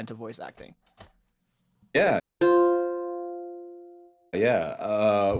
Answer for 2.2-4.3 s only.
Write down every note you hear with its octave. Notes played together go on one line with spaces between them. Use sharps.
F4 C5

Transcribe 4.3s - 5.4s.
yeah. Uh,